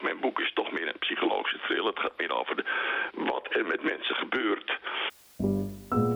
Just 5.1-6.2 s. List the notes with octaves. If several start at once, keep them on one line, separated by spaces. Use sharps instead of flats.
G1 G2 G3
A#2 G#3 B3 E6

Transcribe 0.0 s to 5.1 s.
Mijn boek is toch meer een psychologische thriller. Het gaat meer over de, wat er met mensen gebeurt